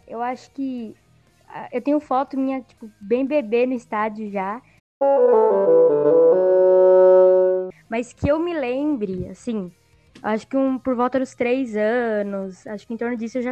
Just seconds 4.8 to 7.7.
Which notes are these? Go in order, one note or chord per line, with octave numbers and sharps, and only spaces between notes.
C#4
B3
B3
A3
G3
E3
D3
D3
E3
F#3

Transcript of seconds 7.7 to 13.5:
mas que eu me lembre, assim, acho que um por volta dos três anos, acho que em torno disso eu já